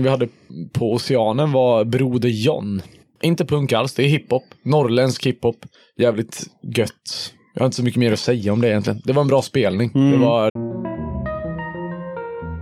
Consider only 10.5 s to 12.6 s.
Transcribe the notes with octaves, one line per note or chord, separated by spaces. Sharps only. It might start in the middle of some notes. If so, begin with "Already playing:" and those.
A#2
F#3
E4
D#2
C2
D#5
E3
A#5
F3
C5
A#4
E2